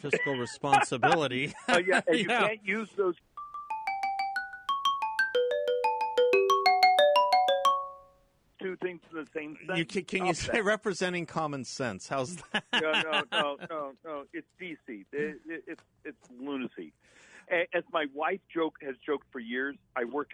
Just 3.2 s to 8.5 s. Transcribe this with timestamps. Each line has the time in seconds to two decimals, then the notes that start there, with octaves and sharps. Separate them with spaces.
3.37 D6
3.54 D6
3.70 A5
3.87 G5
4.03 G5
4.19 G5
4.36 F#6
4.53 F#6
4.69 C#6
4.85 C#6
5.02 A5
5.19 G6
5.35 B4
5.51 D5
5.68 B4
5.84 A5
6.01 A5
6.18 B4
6.33 G4
6.50 C#6
6.66 F#5
6.83 F#5
6.99 D5
7.16 B5
7.33 F#5
7.48 C#5
7.65 C#6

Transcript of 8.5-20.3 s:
two things in the same sentence. You can, can you say that. representing common sense? How's that? no, no, no, no, no. It's D.C. It, it, it's, it's lunacy as my wife joke has joked for years, I work